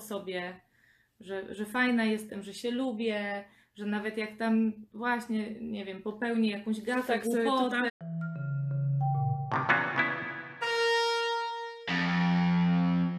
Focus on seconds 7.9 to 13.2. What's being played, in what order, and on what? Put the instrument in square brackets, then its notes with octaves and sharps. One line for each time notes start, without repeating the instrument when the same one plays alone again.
[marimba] E3
F6
C#3
C#3
G5
A#2
[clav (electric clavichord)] A2 C3 D#3
A#2 E3 B3 C#4 F4 F#4
C#3 B3 E4
[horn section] A#4
[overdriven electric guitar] F2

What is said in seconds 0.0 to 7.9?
sobie, że, że fajna jestem, że się lubię, że nawet jak tam właśnie, nie wiem, popełnię jakąś gafę, tak sobie to głupotę, tam